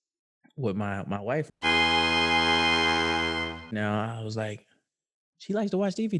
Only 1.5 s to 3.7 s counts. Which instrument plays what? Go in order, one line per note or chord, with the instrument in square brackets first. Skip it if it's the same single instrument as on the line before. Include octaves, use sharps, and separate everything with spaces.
[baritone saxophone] E2 [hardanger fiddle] G#4 G#5 [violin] C6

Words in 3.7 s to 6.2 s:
Now I was like, she likes to watch TV.